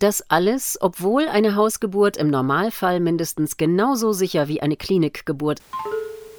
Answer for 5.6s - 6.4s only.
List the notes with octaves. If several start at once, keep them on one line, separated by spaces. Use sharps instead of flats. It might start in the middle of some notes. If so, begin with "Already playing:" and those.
C6
A5
G#4
A4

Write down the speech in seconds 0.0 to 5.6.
das alles, obwohl eine Hausgeburt im Normalfall mindestens genauso sicher wie eine Klinikgeburt